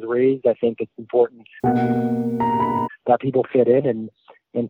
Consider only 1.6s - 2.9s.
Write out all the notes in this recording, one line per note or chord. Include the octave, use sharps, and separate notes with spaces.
B2 A#3 F#5
A#5
B5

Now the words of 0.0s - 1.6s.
was raised, I think it's important